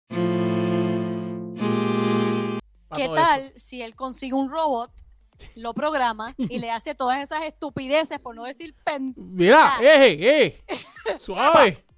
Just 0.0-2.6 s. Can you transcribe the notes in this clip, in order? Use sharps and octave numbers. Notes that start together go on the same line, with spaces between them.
A2 F3
A#2 G#3 G4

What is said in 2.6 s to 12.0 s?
¿Qué tal eso. si él consigue un robot, lo programa y le hace todas esas estupideces, por no decir pen... Mira, eh, eh, suave.